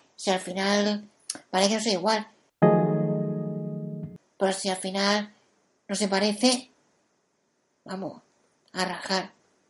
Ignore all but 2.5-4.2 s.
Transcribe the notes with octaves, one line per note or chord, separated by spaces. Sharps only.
D#3 F3 F#3 A3 G#4 D#5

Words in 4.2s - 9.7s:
pero si al final no se parece, vamos, a rajar.